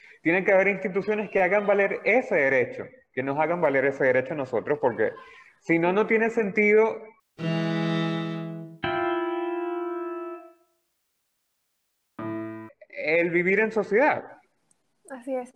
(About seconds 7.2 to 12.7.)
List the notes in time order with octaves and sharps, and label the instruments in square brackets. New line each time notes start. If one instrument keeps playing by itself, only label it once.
[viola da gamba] E3 G#3
[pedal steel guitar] E4 F4 G5
[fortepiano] A2